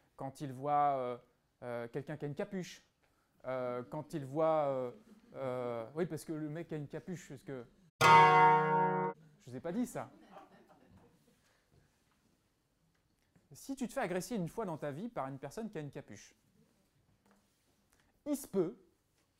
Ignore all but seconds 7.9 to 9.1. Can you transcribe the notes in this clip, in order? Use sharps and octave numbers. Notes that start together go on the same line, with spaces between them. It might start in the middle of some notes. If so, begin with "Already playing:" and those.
D#3 F#3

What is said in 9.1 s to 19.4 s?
je ne vous ai pas dit ça. Si tu te fais agresser une fois dans ta vie par une personne qui a une capuche, il se peut,